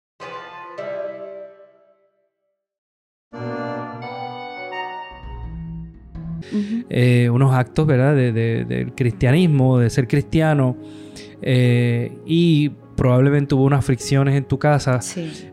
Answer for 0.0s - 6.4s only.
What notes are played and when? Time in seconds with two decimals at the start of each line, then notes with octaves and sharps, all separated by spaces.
0.20 F3 B4 C#5 A5
0.78 G3 E4
3.33 B2 A#3 D4 D5
4.02 B3 D4 G4 F#5 B5
4.56 F#3
4.72 D#4 A5 A#5
5.11 B1
5.23 A#1
5.43 E3
5.94 A#3
6.15 E3